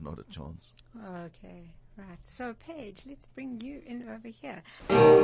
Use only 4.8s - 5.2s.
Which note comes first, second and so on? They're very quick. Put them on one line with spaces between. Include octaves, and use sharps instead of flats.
G3 B2 D#3